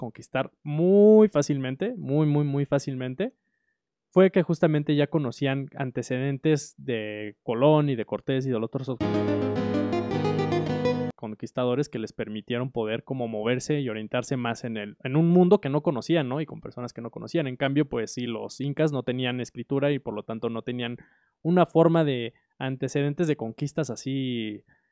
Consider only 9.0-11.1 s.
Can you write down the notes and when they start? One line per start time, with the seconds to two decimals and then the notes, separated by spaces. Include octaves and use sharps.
9.01 G#2 F3 G#3 B3 D#4
9.14 D#4
9.28 D4
9.42 C4
9.56 G#2 F3 G#3 B3 C4
9.74 D4
9.93 F4
10.11 G#2 D#3 B3 G4
10.25 G#4
10.39 G4
10.52 F4
10.66 G#2 D#3 B3 D#4
10.85 B4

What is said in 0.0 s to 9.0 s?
conquistar muy fácilmente, muy, muy, muy fácilmente, fue que justamente ya conocían antecedentes de Colón y de Cortés y de los otros